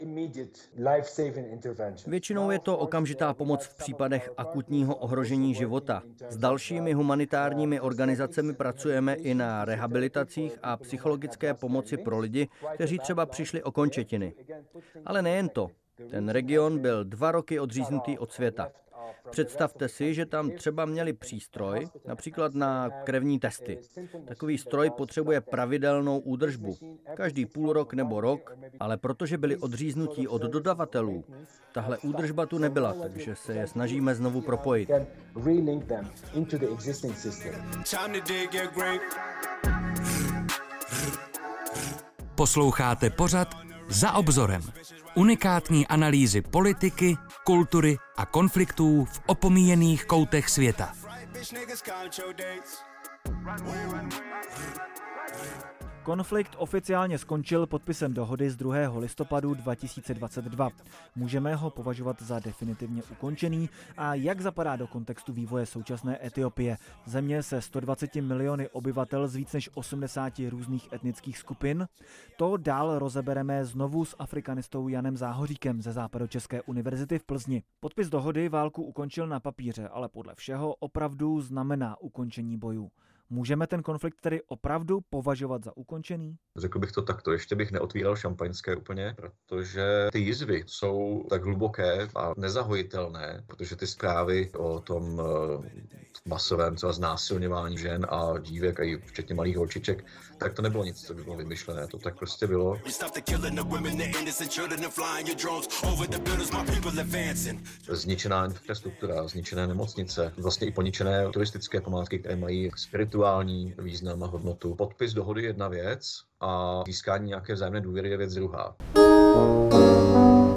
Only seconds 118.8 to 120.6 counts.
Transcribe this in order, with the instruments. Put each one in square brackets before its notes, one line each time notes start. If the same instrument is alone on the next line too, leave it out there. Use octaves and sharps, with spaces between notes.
[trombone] D#4 [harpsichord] G#4
[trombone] A#2
[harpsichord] G2 C#4 [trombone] A#3
[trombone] B3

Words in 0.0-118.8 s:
Většinou je to okamžitá pomoc v případech akutního ohrožení života života. S dalšími humanitárními organizacemi pracujeme i na rehabilitacích a psychologické pomoci pro lidi, kteří třeba přišli o končetiny. Ale nejen to. Ten region byl dva roky odříznutý od světa. Představte si, že tam třeba měli přístroj, například na krevní testy. Takový stroj potřebuje pravidelnou údržbu, každý půl rok nebo rok, ale protože byli odříznutí od dodavatelů, tahle údržba tu nebyla, takže se je snažíme znovu propojit. Posloucháte pořad Za obzorem. Unikátní analýzy politiky, kultury a konfliktů v opomíjených koutech světa. Konflikt oficiálně skončil podpisem dohody z 2. listopadu 2022. Můžeme ho považovat za definitivně ukončený a jak zapadá do kontextu vývoje současné Etiopie, země se 120 miliony obyvatel z víc než 80 různých etnických skupin? To dál rozebereme znovu s afrikanistou Janem Záhoříkem ze Západočeské univerzity v Plzni. Podpis dohody válku ukončil na papíře, ale podle všeho opravdu znamená ukončení bojů. Můžeme ten konflikt tedy opravdu považovat za ukončený? Řekl bych to takto, ještě bych neotvíral šampaňské úplně, protože ty jizvy jsou tak hluboké a nezahojitelné, protože ty zprávy o tom eh, masovém třeba znásilňování žen a dívek, a i včetně malých holčiček, tak to nebylo nic, co by bylo vymyšlené, to tak prostě bylo. Zničená infrastruktura, zničené nemocnice, vlastně i poničené turistické památky, které mají spirituální význam a hodnotu. Podpis dohody je jedna věc, a získání nějaké vzájemné důvěry je věc druhá.